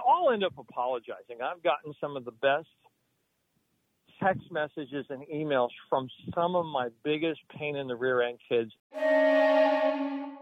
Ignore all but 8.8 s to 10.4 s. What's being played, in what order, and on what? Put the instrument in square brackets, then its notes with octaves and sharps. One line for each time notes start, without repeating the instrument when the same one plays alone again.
[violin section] C#4 D4 [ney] D#5